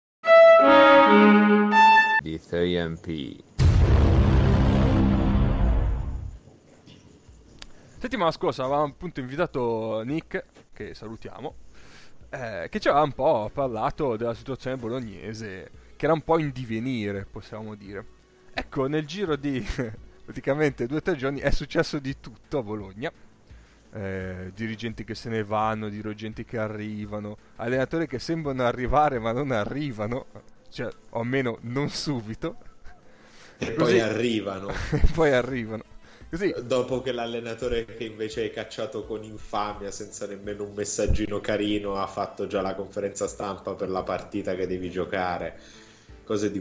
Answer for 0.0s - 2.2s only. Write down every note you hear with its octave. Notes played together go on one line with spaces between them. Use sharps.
E5
C#4 D#4
G#3
A5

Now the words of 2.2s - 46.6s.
di 3MP settimana scorsa avevamo appunto invitato Nick che salutiamo eh, che ci aveva un po' parlato della situazione bolognese che era un po' in divenire possiamo dire. Ecco, nel giro di praticamente due o tre giorni è successo di tutto a Bologna. Eh, dirigenti che se ne vanno, dirigenti che arrivano, allenatori che sembrano arrivare ma non arrivano, cioè, o almeno non subito. E Così. poi arrivano. e poi arrivano. Così. Dopo che l'allenatore che invece hai cacciato con infamia senza nemmeno un messaggino carino ha fatto già la conferenza stampa per la partita che devi giocare, cose di